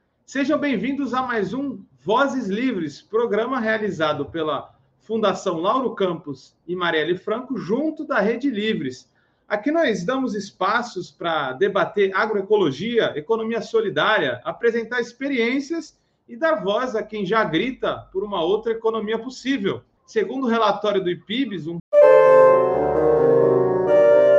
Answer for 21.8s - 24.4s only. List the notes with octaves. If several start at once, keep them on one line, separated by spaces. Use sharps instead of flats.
D5
D#3 A4 C5
C3
F#3
D2
D#3
C3
F#3
D2
D#3 A#4 D5
C3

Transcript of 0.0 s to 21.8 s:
Sejam bem-vindos a mais um Vozes Livres, programa realizado pela Fundação Lauro Campos e Marielle Franco, junto da Rede Livres. Aqui nós damos espaços para debater agroecologia, economia solidária, apresentar experiências e dar voz a quem já grita por uma outra economia possível. Segundo o relatório do IPIBS, um